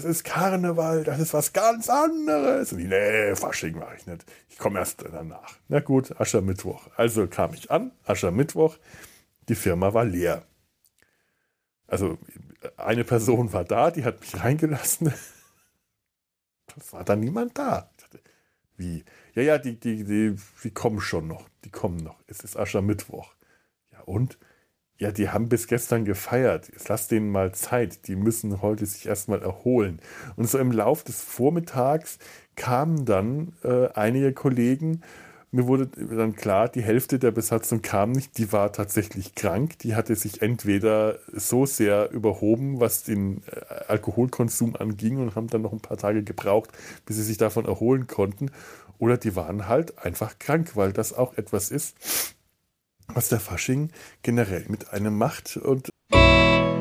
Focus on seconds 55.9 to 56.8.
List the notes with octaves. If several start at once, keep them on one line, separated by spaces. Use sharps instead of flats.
B1 F#2 B2 E3 G#3 E4 C#5 D7